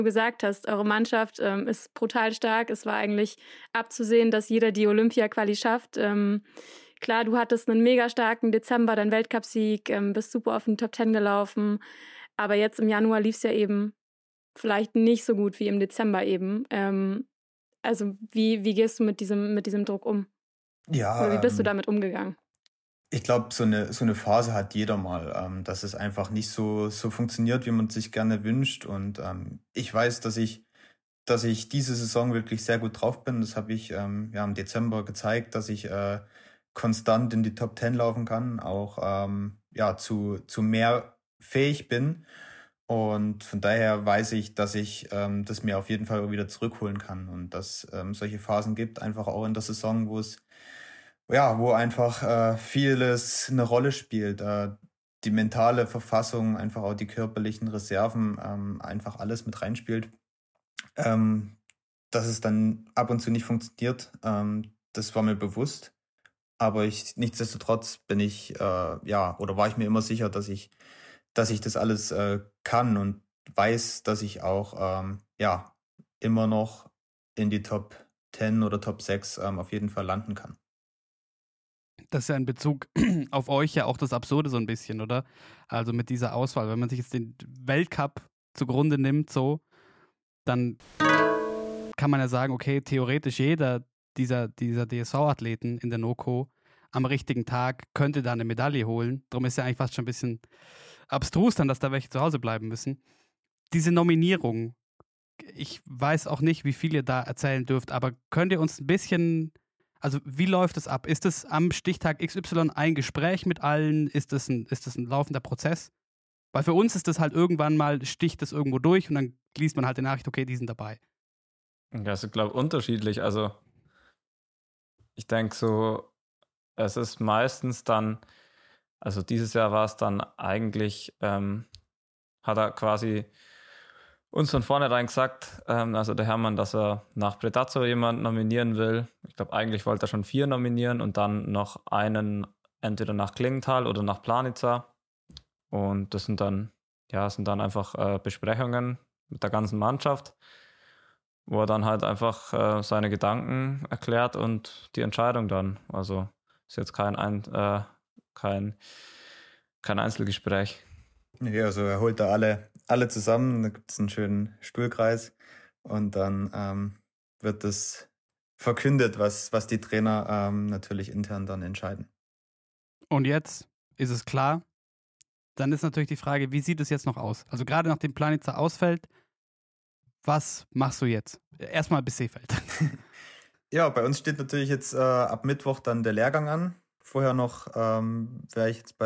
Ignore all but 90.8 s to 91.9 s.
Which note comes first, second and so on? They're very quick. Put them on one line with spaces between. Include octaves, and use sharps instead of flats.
D#4 C#5 B4 E4 A3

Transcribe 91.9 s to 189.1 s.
kann man ja sagen, okay, theoretisch jeder dieser, dieser DSV-Athleten in der NOCO am richtigen Tag könnte da eine Medaille holen. Darum ist ja eigentlich fast schon ein bisschen abstrus dann, dass da welche zu Hause bleiben müssen. Diese Nominierung, ich weiß auch nicht, wie viel ihr da erzählen dürft, aber könnt ihr uns ein bisschen also wie läuft es ab? Ist es am Stichtag XY ein Gespräch mit allen? Ist es ein, ist das ein laufender Prozess? Weil für uns ist das halt irgendwann mal, sticht das irgendwo durch und dann liest man halt die Nachricht, okay, die sind dabei. Ja, das ist, glaube ich, unterschiedlich. Also ich denke so, es ist meistens dann, also dieses Jahr war es dann eigentlich, ähm, hat er quasi uns von vornherein gesagt, ähm, also der Hermann, dass er nach Predazzo jemanden nominieren will. Ich glaube, eigentlich wollte er schon vier nominieren und dann noch einen entweder nach Klingenthal oder nach Planica. Und das sind dann, ja, sind dann einfach äh, Besprechungen mit der ganzen Mannschaft, wo er dann halt einfach äh, seine Gedanken erklärt und die Entscheidung dann. Also ist jetzt kein, ein, äh, kein, kein Einzelgespräch. Nee, also er holt da alle, alle zusammen, da gibt es einen schönen Stuhlkreis und dann ähm, wird das verkündet, was, was die Trainer ähm, natürlich intern dann entscheiden. Und jetzt ist es klar. Dann ist natürlich die Frage, wie sieht es jetzt noch aus? Also gerade nachdem Planitzer ausfällt, was machst du jetzt? Erstmal bis Seefeld. ja, bei uns steht natürlich jetzt äh, ab Mittwoch dann der Lehrgang an. Vorher noch ähm, werde ich jetzt bei